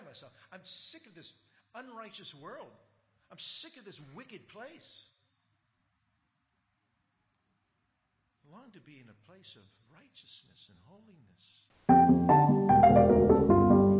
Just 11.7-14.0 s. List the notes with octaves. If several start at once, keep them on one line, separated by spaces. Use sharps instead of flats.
F2 G5
F2
D3 A5
G3
E1 G5
F5
E1
D5
D2 A#4
C#3 A4
G1 F4
G3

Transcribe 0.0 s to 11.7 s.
myself, I'm sick of this unrighteous world. I'm sick of this wicked place. I long to be in a place of righteousness and holiness